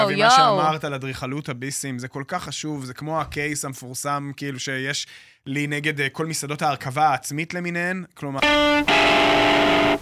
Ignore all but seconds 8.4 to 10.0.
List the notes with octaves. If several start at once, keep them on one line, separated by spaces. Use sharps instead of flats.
D4
D4 F4 G4 G#4 E5 G#5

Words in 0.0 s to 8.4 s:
אגב, עם מה יואו. שאמרת על אדריכלות הביסים, זה כל כך חשוב, זה כמו הקייס המפורסם, כאילו, שיש לי נגד אה, כל מסעדות ההרכבה העצמית למיניהן, כלומר,